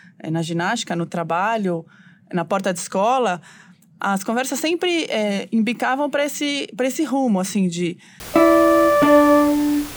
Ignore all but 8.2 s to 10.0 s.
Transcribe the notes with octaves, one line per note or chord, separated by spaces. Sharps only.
E4 D5
D4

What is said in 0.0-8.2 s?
é, na ginástica, no trabalho, na porta de escola, as conversas sempre é, embicavam para esse, esse rumo, assim, de